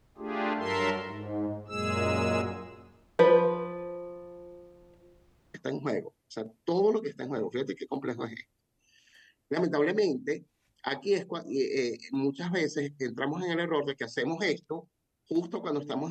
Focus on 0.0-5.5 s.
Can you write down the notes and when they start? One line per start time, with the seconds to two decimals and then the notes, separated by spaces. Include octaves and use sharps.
0.18 A3 D4 F4 G4 G#4
0.58 G2 F#3 A4 A#4 E5 C6
1.05 G#2
1.68 F#2 A#2 G#3 G#4 E6
3.19 F3 B4